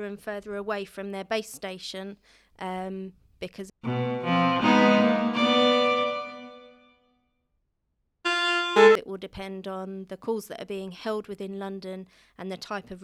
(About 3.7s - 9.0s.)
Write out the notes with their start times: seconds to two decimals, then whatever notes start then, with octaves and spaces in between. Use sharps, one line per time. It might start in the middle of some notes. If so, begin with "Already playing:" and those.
3.84 B2
4.24 F3 C4
4.62 G#3 B3 D#4
5.01 A#3
5.35 B3 D5
8.25 F4
8.76 G#3 A4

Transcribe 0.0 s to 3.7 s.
and further away from their base station um, because